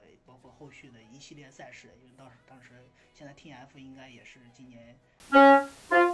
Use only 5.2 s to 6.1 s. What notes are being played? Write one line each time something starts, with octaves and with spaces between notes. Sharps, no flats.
C#4
F4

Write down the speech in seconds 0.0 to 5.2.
包括后续的一系列赛事，因为当时当时 现在 TF 应该也是今年，